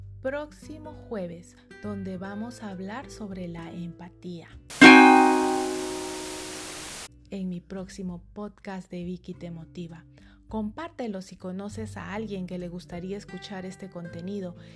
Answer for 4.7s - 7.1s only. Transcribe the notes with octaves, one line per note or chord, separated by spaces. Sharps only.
C4 D#4 F#4 G5 G#5